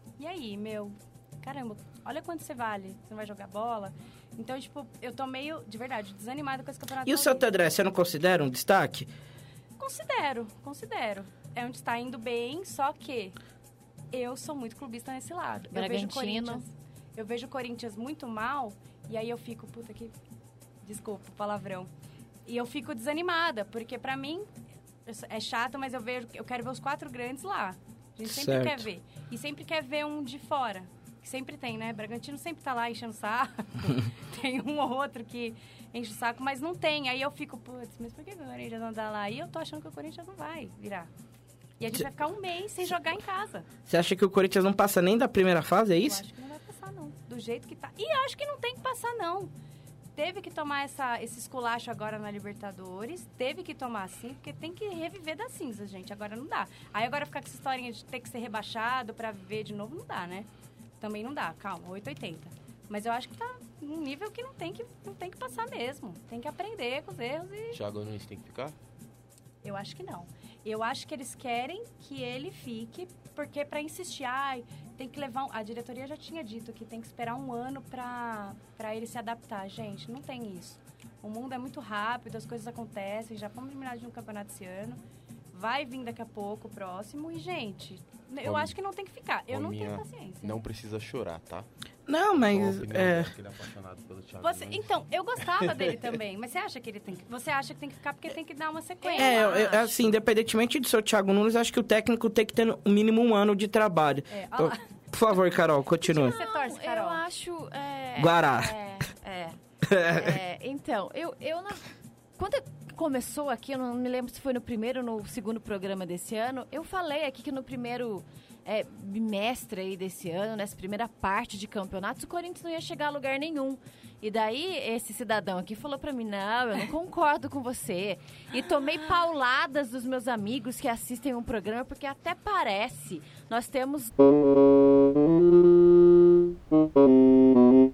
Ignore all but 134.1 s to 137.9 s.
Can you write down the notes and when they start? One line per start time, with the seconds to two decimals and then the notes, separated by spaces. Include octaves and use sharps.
134.19 C#3
134.31 D3
134.43 C#3
134.55 C#3
135.15 D3
135.27 E3
135.39 F3
135.51 F3
135.63 F3
136.72 D#3
136.96 C#3
137.07 C3
137.55 B2
137.71 C3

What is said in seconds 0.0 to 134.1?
E aí, meu? Caramba, olha quanto você vale. Você não vai jogar bola? Então, tipo, eu tô meio, de verdade, desanimada com esse campeonato E o Santo paulista. André, você não considera um destaque? Considero, considero. É onde está indo bem, só que eu sou muito clubista nesse lado. Eu vejo. Corinthians. Eu vejo o Corinthians muito mal e aí eu fico, puta que. Desculpa o palavrão. E eu fico desanimada, porque pra mim é chato, mas eu vejo, eu quero ver os quatro grandes lá. A gente sempre Certo. quer ver. E sempre quer ver um de fora. Que sempre tem, né? Bragantino sempre tá lá enchendo o saco. tem um ou outro que enche o saco, mas não tem. Aí eu fico, putz, mas por que o Corinthians não dá lá? E eu tô achando que o Corinthians não vai virar. E a gente vai ficar um mês sem jogar em casa. Você acha que o Corinthians não passa nem da primeira fase, é Eu isso? acho que não vai passar, não. Do jeito que tá. E eu acho que não tem que passar, não. Teve que tomar essa, esse esculacho agora na Libertadores. Teve que tomar assim, porque tem que reviver das cinzas, gente. Agora não dá. Aí agora ficar com essa historinha de ter que ser rebaixado pra viver de novo, não dá, né? Também não dá. Calma, 880. Mas eu acho que tá num nível que não tem que, não tem que passar mesmo. Tem que aprender com os erros e Thiago Nunes tem que ficar? Eu acho que não. Eu acho que eles querem que ele fique, porque pra insistir, ai, tem que levar. um- A diretoria já tinha dito que tem que esperar um ano pra ele se adaptar. Gente, não tem isso. O mundo é muito rápido, as coisas acontecem, já fomos eliminados de um campeonato esse ano. Vai vir daqui a pouco o próximo. E, gente, eu Ô, acho que não tem que ficar. Eu não tenho paciência. Não precisa chorar, tá? Não, mas. opinião É, dele, que ele é apaixonado pelo Thiago Você- então, eu gostava dele também, mas você acha que ele tem que. Você acha que tem que ficar porque tem que dar uma sequência? é, eu- eu- assim, independentemente do seu Thiago Nunes, acho que o técnico tem que ter no mínimo um ano de trabalho. É, Então, por favor, Carol, continue. Você torce, eu Carol? acho. É, Guará. É, é. É, então, eu, eu não. Quando começou aqui, eu não me lembro se foi no primeiro ou no segundo programa desse ano, eu falei aqui que no primeiro é, bimestre aí desse ano, nessa primeira parte de campeonatos, o Corinthians não ia chegar a lugar nenhum. E daí esse cidadão aqui falou pra mim: não, eu não concordo com você. E tomei pauladas dos meus amigos que assistem um programa, porque até parece nós temos